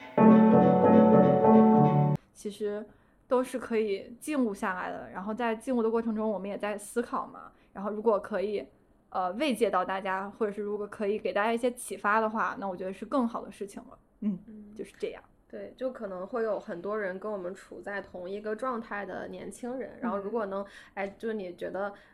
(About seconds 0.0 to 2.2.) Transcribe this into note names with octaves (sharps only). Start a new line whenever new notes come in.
F#3 A3 F#4 A4
F#3 D4 B4
F#3 A3 D4 F#4 B4
F#3 D4 A4
A3 F#4 A4
D3 F#3 D4 F#4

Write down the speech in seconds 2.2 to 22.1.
其实都是可以静录下来的。然后在静录的过程中，我们也在思考嘛。然后如果可以。呃，慰藉到大家，或者是如果可以给大家一些启发的话，那我觉得是更好的事情了。嗯，就是这样。对，就可能会有很多人跟我们处在同一个状态的年轻人，然后如果能，哎，就是你觉得，